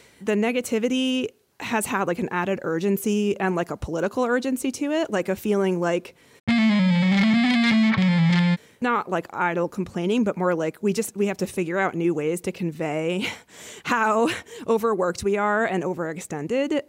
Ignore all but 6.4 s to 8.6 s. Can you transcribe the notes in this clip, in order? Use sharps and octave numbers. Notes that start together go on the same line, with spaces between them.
A#3
A3
G#3
F#3
F3
F#3
G3
A3
A#3
B3
A#3
A3
F#3
F3
E3
F3